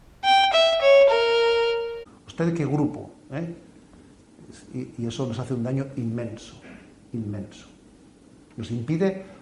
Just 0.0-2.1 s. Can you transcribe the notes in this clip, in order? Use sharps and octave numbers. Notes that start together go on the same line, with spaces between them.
G5
E5
C#5
A#4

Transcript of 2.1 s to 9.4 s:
¿Usted de qué grupo? ¿Eh? y eso nos hace un daño inmenso, inmenso nos impide